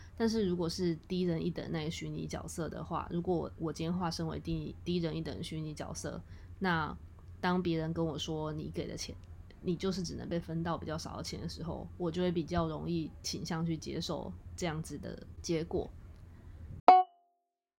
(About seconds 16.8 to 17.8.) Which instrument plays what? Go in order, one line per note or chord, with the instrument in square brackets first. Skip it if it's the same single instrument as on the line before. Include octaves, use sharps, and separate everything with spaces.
[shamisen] F#4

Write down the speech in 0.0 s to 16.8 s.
但是如果是低人一等那个虚拟角色的话，如果我今天化身为低低人一等虚拟角色，那当别人跟我说你给的钱，你就是只能被分到比较少的钱的时候，我就会比较容易倾向去接受这样子的结果。